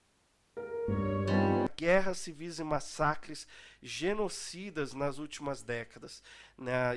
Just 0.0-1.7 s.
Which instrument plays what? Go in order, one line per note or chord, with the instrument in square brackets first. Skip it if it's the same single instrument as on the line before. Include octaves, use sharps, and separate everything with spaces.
[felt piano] A#4
[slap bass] G2 [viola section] C#5
[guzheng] G3 [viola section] B3 C4 [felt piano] D#4 F4 G#5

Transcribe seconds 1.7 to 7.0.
guerras civis e massacres genocidas nas últimas décadas. Né?